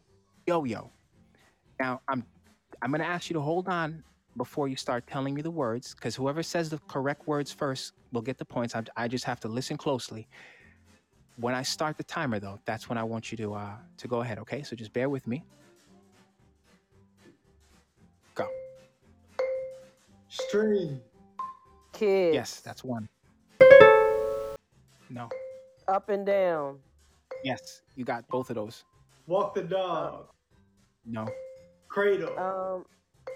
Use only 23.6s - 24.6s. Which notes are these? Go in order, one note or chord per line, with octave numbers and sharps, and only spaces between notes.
C5
C#5
A4